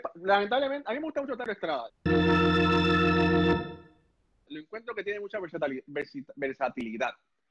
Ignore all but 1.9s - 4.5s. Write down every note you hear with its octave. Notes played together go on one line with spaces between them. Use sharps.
F2 D#3 F4 A#4 E6 A6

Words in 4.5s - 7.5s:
Lo encuentro que tiene mucha versatilidad.